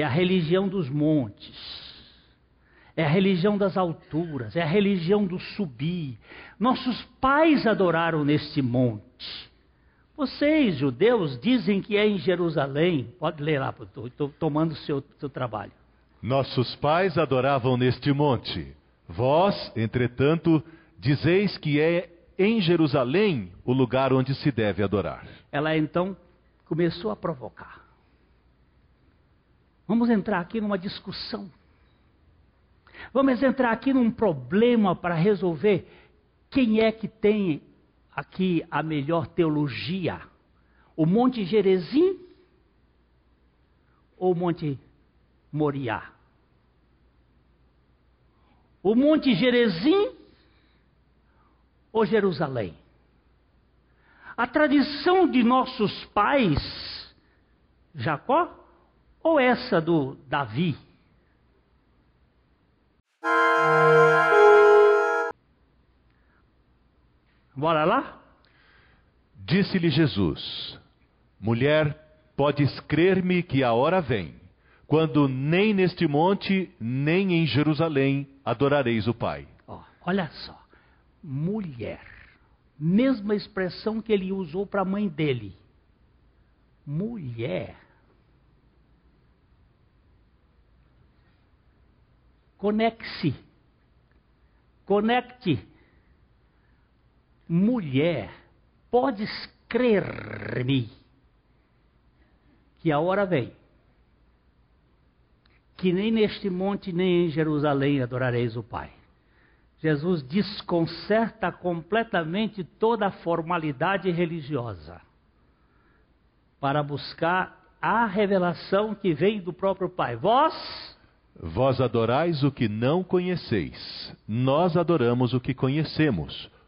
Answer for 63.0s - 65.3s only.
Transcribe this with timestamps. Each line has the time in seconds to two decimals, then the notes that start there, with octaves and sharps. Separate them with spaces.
63.24 E4 A#4 F5 G#5 C6 G6
63.60 D#3
64.32 G#4